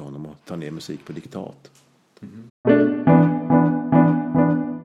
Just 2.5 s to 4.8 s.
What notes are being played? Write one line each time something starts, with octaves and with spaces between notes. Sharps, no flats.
B2 A3 D4
E3 B3 D4
E3 B3 D4
E3 B3 D4
E3 B3 D4